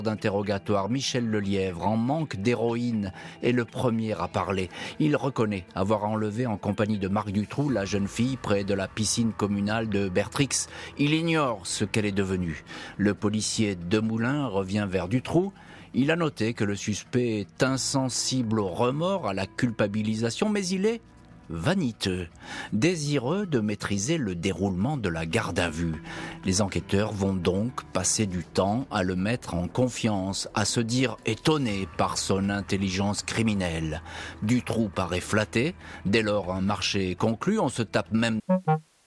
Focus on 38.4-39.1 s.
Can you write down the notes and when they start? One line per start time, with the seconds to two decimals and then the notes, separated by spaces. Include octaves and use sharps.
38.49 F#3
38.68 D#3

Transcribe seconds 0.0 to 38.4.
d'interrogatoire, Michel Lelièvre, en manque d'héroïne, est le premier à parler. Il reconnaît avoir enlevé en compagnie de Marc Dutroux la jeune fille près de la piscine communale de Il ignore ce qu'elle est devenue. Le policier Demoulin revient vers Dutroux. Il a noté que le suspect est insensible au remords, à la culpabilisation, mais il est vaniteux, désireux de maîtriser le déroulement de la garde à vue. Les enquêteurs vont donc passer du temps à le mettre en confiance, à se dire étonné par son intelligence criminelle. Dutroux paraît flatté, dès lors un marché est conclu, on se tape même